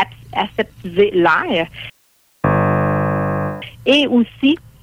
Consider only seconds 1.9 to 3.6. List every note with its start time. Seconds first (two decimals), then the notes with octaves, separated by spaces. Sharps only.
2.44 G1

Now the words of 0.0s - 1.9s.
aseptiser l'air.